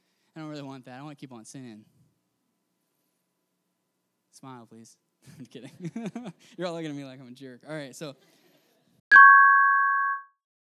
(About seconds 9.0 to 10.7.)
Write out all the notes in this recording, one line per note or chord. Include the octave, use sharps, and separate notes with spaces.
C#6 G6 G#6